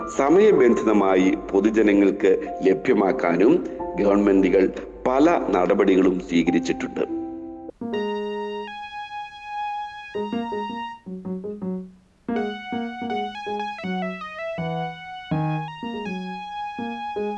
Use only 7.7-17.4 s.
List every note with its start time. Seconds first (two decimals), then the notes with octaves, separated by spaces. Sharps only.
7.81 A#3
7.93 G#3 A#5
8.67 G#5
10.14 G#3 A#5
10.32 A#3
10.52 G#3
10.69 A#3
11.06 F#3
11.25 F#3
11.44 G#3
11.62 F#3
12.28 A#3
12.36 G#3 F#5
12.72 A#3
13.01 A#3
13.10 G#3 F#5
13.35 G#5
13.46 G#3
13.59 G#5
13.78 E5
13.83 F#3 F#5
14.02 E5
14.21 D#5
14.39 E5
14.58 E3 F#5
15.31 D#3 G#5
15.68 A#5
15.83 A#3
15.94 G#3
16.05 F#3 G#5
16.78 A#3
17.16 G#3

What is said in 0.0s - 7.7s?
സമയബന്ധിതമായി പൊതുജനങ്ങൾക്ക് ലഭ്യമാക്കാനും ഗവൺമെന്റുകൾ പല നടപടികളും സ്വീകരിച്ചിട്ടുണ്ട്.